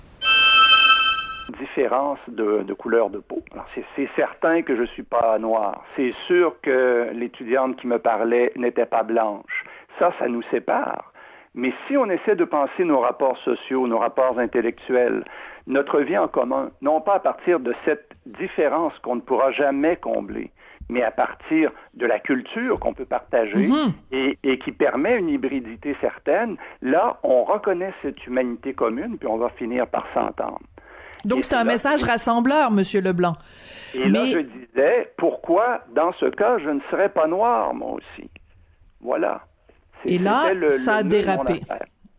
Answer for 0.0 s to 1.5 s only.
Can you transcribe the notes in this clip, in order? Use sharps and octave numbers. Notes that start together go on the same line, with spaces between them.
E6 G6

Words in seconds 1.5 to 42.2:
différences de, de couleur de peau. C'est certain que je ne suis pas noir. C'est sûr que l'étudiante qui me parlait n'était pas blanche. Ça, ça nous sépare. Mais si on essaie de penser nos rapports sociaux, nos rapports intellectuels, notre vie en commun, non pas à partir de cette différence qu'on ne pourra jamais combler, mais à partir de la culture qu'on peut partager mm-hmm. et, et, qui permet une hybridité certaine, là, on reconnaît cette humanité commune, puis on va finir par s'entendre. Donc, c'est un message rassembleur, Monsieur Leblanc. Et là, je disais, pourquoi, dans ce cas, je ne serais pas noir, moi aussi? Voilà. Et là, ça a dérapé.